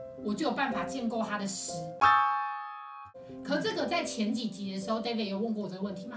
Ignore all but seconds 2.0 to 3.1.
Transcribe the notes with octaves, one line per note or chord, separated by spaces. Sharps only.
G#5 C#6 D#6 E6 G6 A6